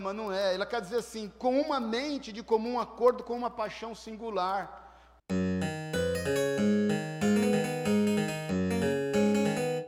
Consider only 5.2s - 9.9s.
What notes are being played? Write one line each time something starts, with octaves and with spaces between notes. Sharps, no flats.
F#2
D#3
F2 B4
D#5
C#3
C#5
G#2
D#3
G#2 F4
A#3
B3
D#3
B3
G#2 D#4
D#4
D#3
D#4
F#2
A#3
C#3
G#2 C#4
C#4
D#3
B3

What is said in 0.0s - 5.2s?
Mas não é. Ela quer dizer assim, com uma mente de comum acordo com uma paixão singular.